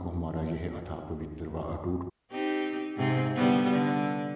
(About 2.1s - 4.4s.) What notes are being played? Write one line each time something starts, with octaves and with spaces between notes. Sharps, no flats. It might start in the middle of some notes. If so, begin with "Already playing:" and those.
C4 D#4 G4
G#2 C3 C4
D3 G3 B3
D3